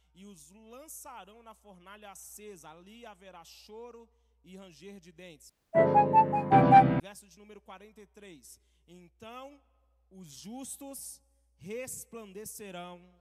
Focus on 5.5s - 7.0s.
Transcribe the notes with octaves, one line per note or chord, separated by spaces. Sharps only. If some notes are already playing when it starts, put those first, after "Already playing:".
G2 D3 F3 G#3 C4 E5
G#5
A5
G#5
C#2 C3 E3 G3 B3 G5
G5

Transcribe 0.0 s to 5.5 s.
e os lançarão na fornalha acesa. Ali haverá choro e ranger de dentes.